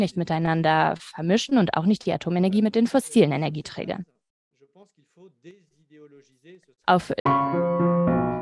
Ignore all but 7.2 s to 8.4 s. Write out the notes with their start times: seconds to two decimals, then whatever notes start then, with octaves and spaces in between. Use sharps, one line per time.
7.25 C#3 B5 C#6
7.52 F3
7.79 F3
8.07 B1